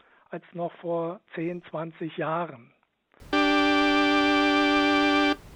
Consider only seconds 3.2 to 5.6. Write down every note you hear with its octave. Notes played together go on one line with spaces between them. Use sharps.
D4 G4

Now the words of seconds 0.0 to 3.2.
als noch vor 10, 20 Jahren.